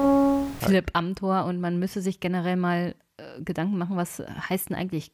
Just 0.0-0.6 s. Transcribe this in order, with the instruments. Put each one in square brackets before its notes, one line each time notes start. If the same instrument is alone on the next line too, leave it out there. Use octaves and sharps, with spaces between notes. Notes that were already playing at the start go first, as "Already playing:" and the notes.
Already playing: [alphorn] C#4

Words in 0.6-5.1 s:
Philipp Amthor und man müsse sich generell mal äh, Gedanken machen, was heißt denn eigentlich